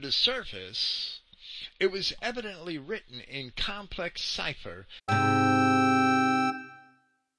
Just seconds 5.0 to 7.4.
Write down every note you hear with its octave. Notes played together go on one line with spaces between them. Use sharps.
G#2 C3 G5 E6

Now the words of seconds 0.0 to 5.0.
the surface, it was evidently written in complex cipher